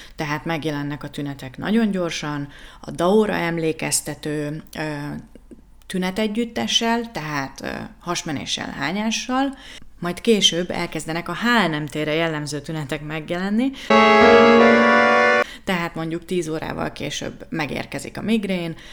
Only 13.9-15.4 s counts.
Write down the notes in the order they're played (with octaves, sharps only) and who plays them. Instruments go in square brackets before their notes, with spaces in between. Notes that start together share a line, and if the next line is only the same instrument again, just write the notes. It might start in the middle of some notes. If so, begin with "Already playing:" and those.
Already playing: [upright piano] A3 [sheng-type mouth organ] G#4 C#5 E5
[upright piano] A#3
[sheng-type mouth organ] F#4 B4 D5 F5